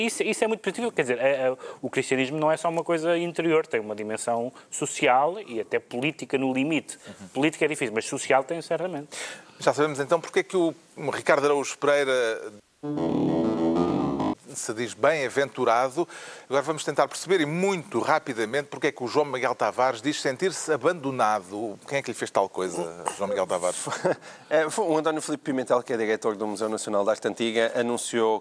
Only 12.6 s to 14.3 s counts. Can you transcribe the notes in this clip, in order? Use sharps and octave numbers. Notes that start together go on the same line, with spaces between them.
D3
E2
D1
E2
A2
E2
F2
G1
C#2
G#1